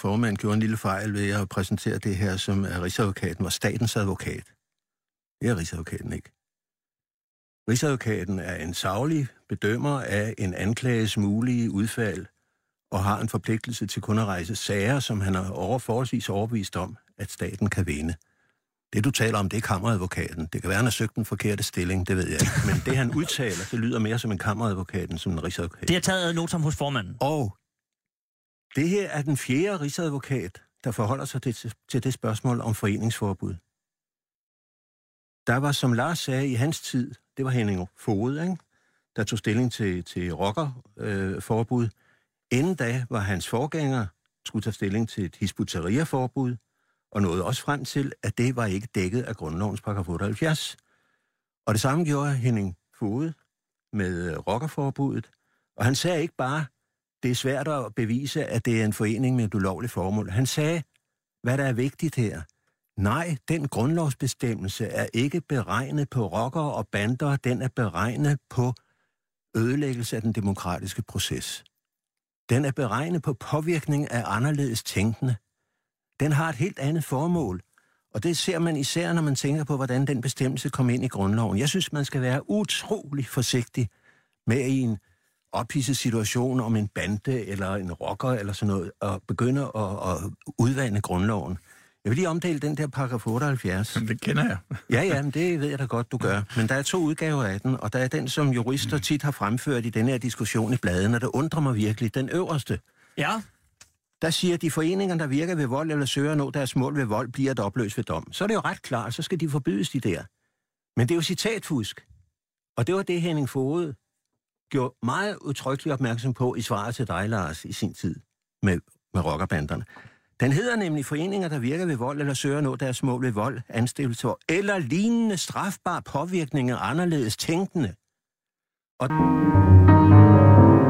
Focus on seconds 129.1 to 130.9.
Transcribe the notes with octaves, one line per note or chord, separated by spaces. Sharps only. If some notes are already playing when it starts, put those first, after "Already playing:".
Already playing: D#3 D#4
F2
G2
G2
F#2
G2 D#3 D#4
G#2 D3 D4
G2 C#3 C#4
A2 C3 C4